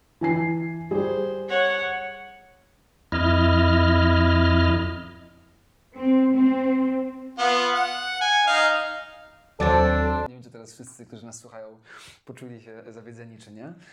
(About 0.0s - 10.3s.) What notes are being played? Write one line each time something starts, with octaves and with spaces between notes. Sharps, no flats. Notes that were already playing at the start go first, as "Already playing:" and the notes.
E3 G#5 C7
G3 G#4 C5
C#5 F#5
F2 E4 D#5 F6
C4
C4
B3 F4
F#5
G#5
D#4 F5
D#2 F#3 C4 D4 A4 A6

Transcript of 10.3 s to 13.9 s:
Nie wiem, czy teraz wszyscy, którzy nas słuchają, poczuli się zawiedzeni, czy nie.